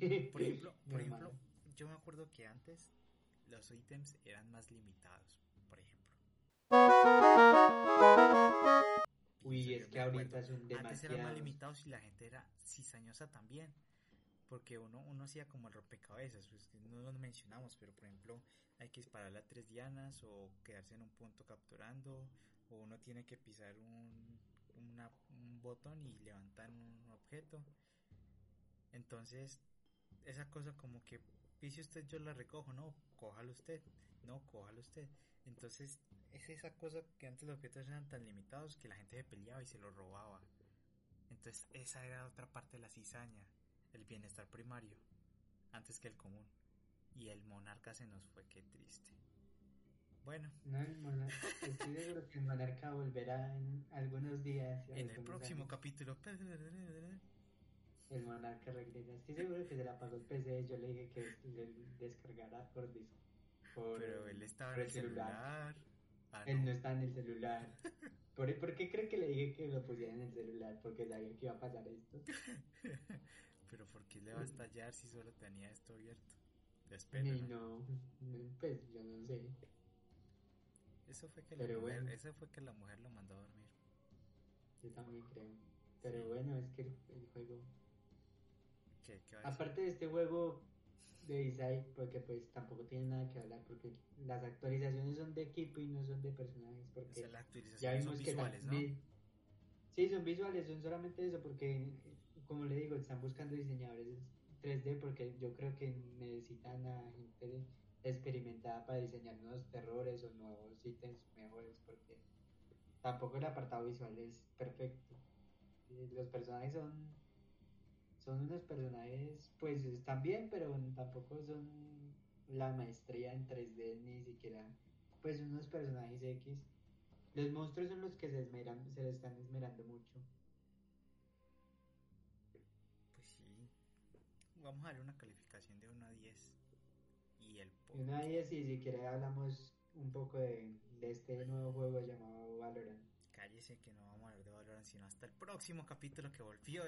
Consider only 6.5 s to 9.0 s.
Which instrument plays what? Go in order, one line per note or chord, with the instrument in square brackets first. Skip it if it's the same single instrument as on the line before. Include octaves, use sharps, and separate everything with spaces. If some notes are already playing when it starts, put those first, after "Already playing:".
[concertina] B3 C#5
F#4 B4
B3 A#4
D#4 F#4 G#4
A#3 A#4
D#4 F#4 C#5
A#3
E4 G#4
G#3 B4
B3 E4 A#4
A#3 C#5
E4 G#4
C#4 D#5
G#4